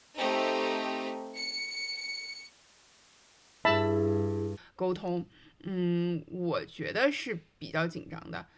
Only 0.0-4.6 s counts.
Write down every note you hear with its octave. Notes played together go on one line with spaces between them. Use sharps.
A3 C4 D#4 G4
C#7
G2 E4 G#4 E5 A5 B5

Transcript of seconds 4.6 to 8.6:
沟通，嗯，我觉得是比较紧张的。